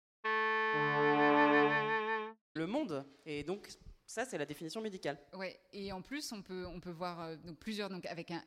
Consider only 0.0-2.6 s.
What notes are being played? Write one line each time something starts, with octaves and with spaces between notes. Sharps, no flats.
A3
D3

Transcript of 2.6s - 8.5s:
le monde. Et donc, ça, c'est la définition médicale. Ouais, et en plus, on peut, on peut voir euh, donc plusieurs, donc avec un